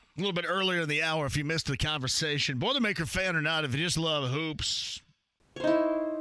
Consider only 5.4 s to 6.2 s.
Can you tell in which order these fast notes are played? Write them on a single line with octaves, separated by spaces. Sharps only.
C#5 C5 D#4 E4